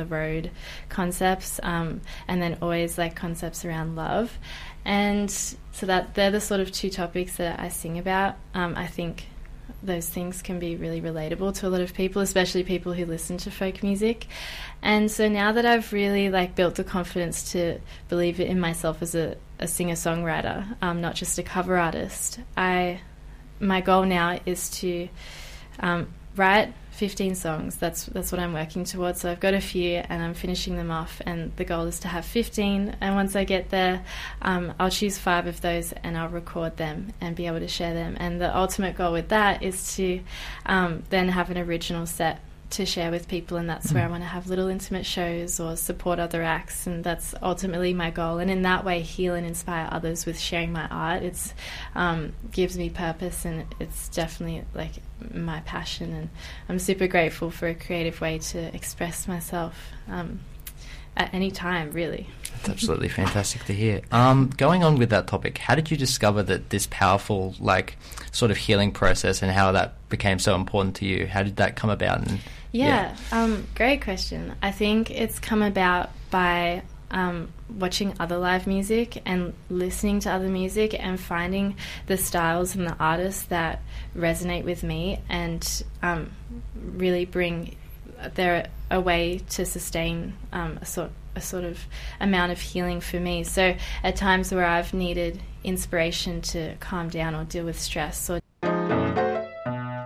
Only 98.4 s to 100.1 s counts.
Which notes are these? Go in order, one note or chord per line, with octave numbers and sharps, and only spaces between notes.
F3 G#3 D#4
F#2 B2 E3 A3
A3 F#4 C5
E5
B2